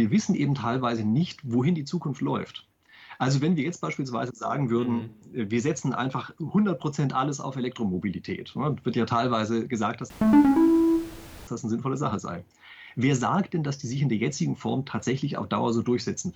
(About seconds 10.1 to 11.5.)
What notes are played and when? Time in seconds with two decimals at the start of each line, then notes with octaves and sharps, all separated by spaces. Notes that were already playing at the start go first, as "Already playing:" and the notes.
10.21 A3
10.33 D4
10.45 C#4
10.56 E4